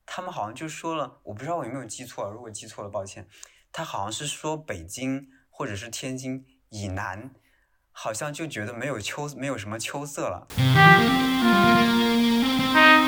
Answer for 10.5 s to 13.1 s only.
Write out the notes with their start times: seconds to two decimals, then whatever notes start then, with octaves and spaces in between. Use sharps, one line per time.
10.58 C3
10.75 D#3 G4
10.86 F3
10.98 A#3
11.08 C4
11.42 A#3 F4
11.52 G3
11.64 A#3
11.75 A#3
12.42 C4
12.59 C4
12.75 D#4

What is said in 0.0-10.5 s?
他们好像就说了，我不知道我有没有记错，如果记错了，抱歉。他好像是说北京或者是天津以南，好像就觉得没有秋，没有什么秋色了。